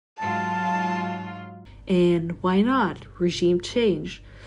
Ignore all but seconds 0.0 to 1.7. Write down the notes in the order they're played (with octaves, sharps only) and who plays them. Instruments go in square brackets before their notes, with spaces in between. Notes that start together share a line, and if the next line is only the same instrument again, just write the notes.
[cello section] G#2 F#3 F4 [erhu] A5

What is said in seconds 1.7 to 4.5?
and why not regime change.